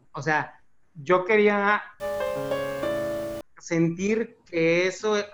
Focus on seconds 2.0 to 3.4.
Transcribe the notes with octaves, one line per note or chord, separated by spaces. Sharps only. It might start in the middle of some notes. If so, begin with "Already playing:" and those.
Already playing: G#3 D5
C5
C#3
C#5
A2 D5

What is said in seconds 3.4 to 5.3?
sentir que eso,